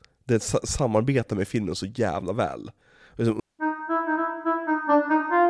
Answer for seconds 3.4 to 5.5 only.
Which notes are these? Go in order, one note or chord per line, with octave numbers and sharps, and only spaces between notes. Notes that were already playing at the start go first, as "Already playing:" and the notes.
D#4
E4
D#4
E4
E4
D#4
D4
D#4
F4